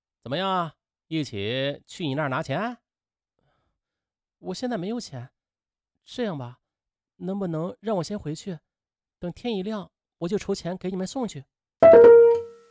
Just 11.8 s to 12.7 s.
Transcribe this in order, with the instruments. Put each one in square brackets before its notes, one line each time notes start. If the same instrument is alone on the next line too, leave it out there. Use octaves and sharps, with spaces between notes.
[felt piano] E5
A#4
A#4